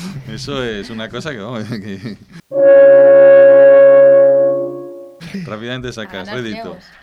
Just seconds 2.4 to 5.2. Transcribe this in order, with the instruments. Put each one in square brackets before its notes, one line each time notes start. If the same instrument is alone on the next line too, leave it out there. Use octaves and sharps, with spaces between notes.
[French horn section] C#3 D4 F4 C#5